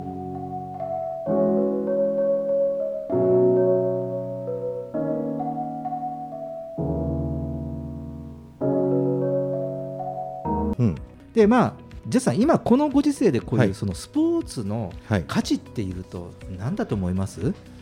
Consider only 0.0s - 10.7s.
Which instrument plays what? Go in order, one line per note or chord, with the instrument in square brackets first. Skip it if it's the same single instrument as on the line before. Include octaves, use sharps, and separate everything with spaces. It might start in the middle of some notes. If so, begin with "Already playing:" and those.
Already playing: [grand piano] F#2 C#3 F#3 C#4 [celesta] F#5
[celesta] F#5
F#5
E5
[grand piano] E3 G#3 C#4 F#4 [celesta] C#5
[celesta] B4
C#5
C#5
C#5
D#5
[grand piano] B2 F#3 C#4 [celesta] E5
[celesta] C#5
C#5
B4
[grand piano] D#3 A#3 C#4 [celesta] D#5
[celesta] F#5
F#5
E5
[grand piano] D#2 C#3 E3
[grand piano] C#3 F#3 C#4 [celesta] D#5
[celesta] B4
C#5
E5
F#5
[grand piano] D#2 D#3 G#3 [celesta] A#5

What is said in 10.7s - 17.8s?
うん。でまあジェさん今このご時世でこういう、はい。そのスポーツのはい。価値っていうと何だと思います、